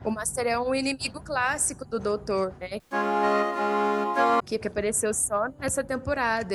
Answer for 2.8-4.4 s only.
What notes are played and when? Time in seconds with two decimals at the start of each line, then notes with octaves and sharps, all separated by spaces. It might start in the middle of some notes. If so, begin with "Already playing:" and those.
2.92 G#3 C#4 F4 C#5
3.23 D#5
3.54 G#3 C#4 F4
4.15 A#3 C#4 F4 C#5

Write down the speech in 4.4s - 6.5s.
Que, que apareceu só nessa temporada.